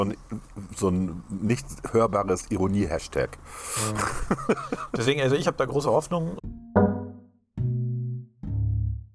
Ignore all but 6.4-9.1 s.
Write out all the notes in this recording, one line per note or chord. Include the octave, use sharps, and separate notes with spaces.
A#3
G2 G#3 B3
B2 A3
C#2 G#2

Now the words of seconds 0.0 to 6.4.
ein, so ein nicht hörbares Ironie-Hashtag. Deswegen, also ich habe da große Hoffnung.